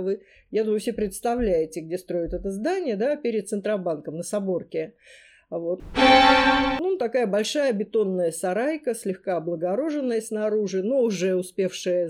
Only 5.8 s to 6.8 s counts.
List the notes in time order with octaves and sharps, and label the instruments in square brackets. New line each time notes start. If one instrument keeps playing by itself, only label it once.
[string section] C4 C#4 G5 A5